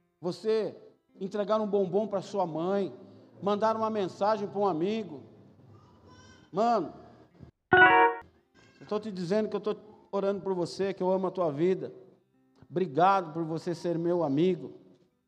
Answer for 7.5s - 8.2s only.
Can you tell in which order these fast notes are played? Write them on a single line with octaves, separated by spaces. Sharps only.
F#4 F#5 E4 C#5 A#4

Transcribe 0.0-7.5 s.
você entregar um bombom para sua mãe, mandar uma mensagem para um amigo. Mano,